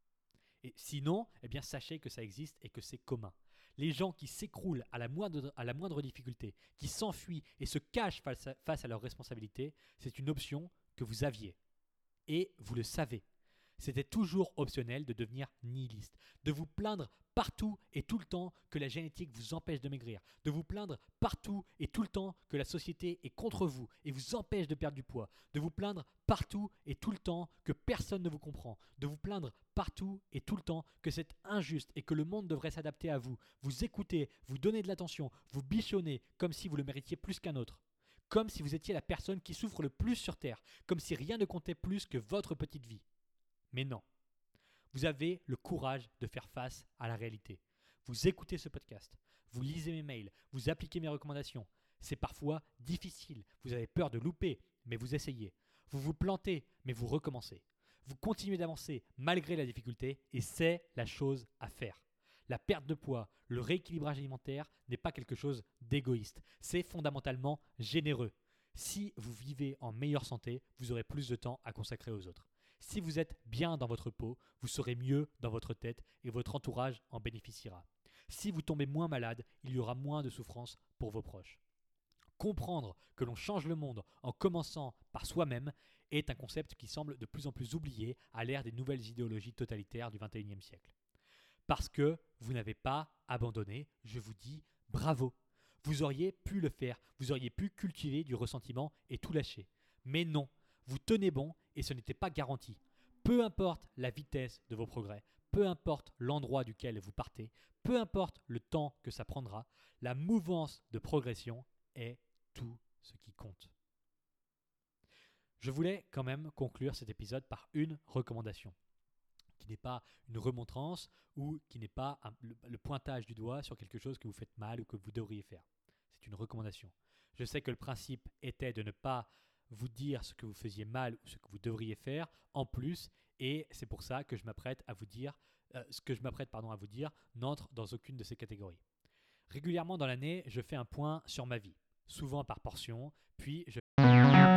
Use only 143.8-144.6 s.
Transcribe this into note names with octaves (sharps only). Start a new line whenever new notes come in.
C#3
B2 B3
C#3
F#3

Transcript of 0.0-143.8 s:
Et sinon, eh bien, sachez que ça existe et que c'est commun. Les gens qui s'écroulent à, la moindre, difficulté, qui s'enfuient et se cachent face à leurs responsabilités, c'est une option que vous aviez. Et vous le savez. C'était toujours optionnel de devenir nihiliste, de vous plaindre partout et tout le temps que la génétique vous empêche de maigrir, de vous plaindre partout et tout le temps que la société est contre vous et vous empêche de perdre du poids, de vous plaindre partout et tout le temps que personne ne vous comprend, de vous plaindre partout et tout le temps que c'est injuste et que le monde devrait s'adapter à vous, vous écouter, vous donner de l'attention, vous bichonner comme si vous le méritiez plus qu'un autre comme si vous étiez la personne qui souffre le plus sur Terre, comme si rien ne comptait plus que votre petite vie. Mais non. Vous avez le courage de faire face à la réalité. Vous écoutez ce podcast, vous lisez mes mails, vous appliquez mes recommandations. C'est parfois difficile, vous avez peur de louper, mais vous essayez. Vous vous plantez, mais vous recommencez. Vous continuez d'avancer malgré la difficulté, et c'est la chose à faire. La perte de poids, le rééquilibrage alimentaire n'est pas quelque chose d'égoïste, c'est fondamentalement généreux. Si vous vivez en meilleure santé, vous aurez plus de temps à consacrer aux autres. Si vous êtes bien dans votre peau, vous serez mieux dans votre tête et votre entourage en bénéficiera. Si vous tombez moins malade, il y aura moins de souffrance pour vos proches. Comprendre que l'on change le monde en commençant par soi-même est un concept qui semble de plus en plus oublié à l'ère des nouvelles idéologies totalitaires du XXIe siècle. Parce que vous n'avez pas abandonné, je vous dis bravo. Vous auriez pu le faire, vous auriez pu cultiver du ressentiment et tout lâcher. Mais non, vous tenez bon et ce n'était pas garanti. Peu importe la vitesse de vos progrès, peu importe l'endroit duquel vous partez, peu importe le temps que ça prendra, la mouvance de progression est tout ce qui compte. Je voulais quand même conclure cet épisode par une recommandation. qui n'est pas une remontrance ou qui n'est pas le pointage du doigt sur quelque chose que vous faites mal ou que vous devriez faire. C'est une recommandation. Je sais que le principe était de ne pas vous dire ce que vous faisiez mal ou ce que vous devriez faire en plus, et c'est pour ça que je m'apprête à vous dire, euh, ce que je m'apprête pardon à vous dire n'entre dans aucune de ces catégories. Régulièrement dans l'année, je fais un point sur ma vie, souvent par portion, puis je